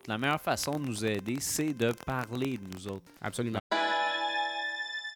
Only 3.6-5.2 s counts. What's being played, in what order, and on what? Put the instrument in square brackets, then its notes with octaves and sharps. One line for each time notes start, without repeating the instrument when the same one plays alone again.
[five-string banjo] D4 E4 B4 [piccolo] G#5 [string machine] A6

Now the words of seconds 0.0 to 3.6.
La meilleure façon de nous aider, c'est de parler de nous autres. Dans Absolument.